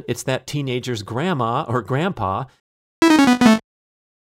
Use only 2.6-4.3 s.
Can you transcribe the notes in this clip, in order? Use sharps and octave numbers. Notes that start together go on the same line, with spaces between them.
E4
D#4
C#4
B3
B3
A3